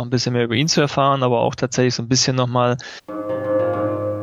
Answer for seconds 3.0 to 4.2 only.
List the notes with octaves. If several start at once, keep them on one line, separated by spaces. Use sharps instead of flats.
G#2
C3
G#2
A#2
G#2